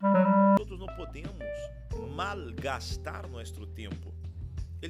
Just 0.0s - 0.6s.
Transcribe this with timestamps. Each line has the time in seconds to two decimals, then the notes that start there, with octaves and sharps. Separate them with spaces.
0.03 G3
0.14 F#3
0.24 G3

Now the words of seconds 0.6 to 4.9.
outros não podemos malgastar nosso tempo. O